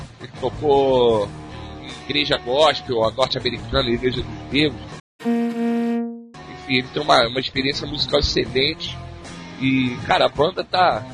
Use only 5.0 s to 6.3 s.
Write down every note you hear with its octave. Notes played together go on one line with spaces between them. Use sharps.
A#3
A#3